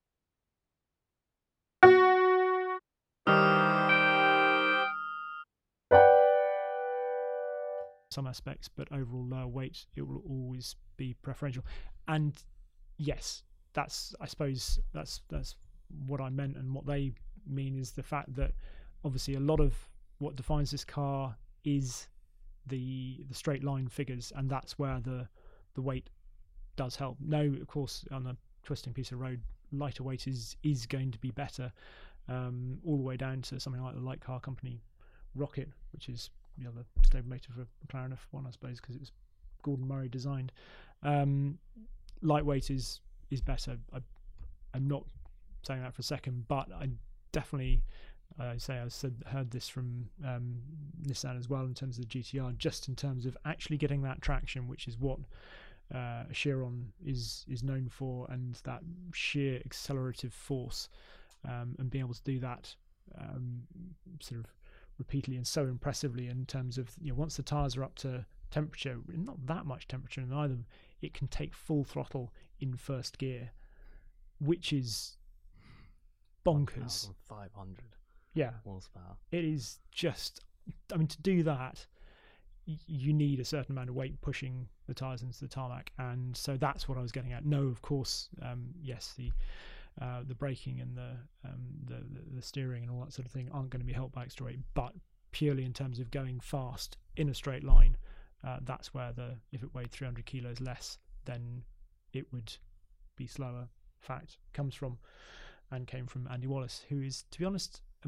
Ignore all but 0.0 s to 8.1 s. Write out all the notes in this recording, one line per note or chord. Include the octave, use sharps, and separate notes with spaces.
F#4
D#3 E3 G3 D#4 G4 C5 D#6 F6
G5
B4 D5 F#5 G5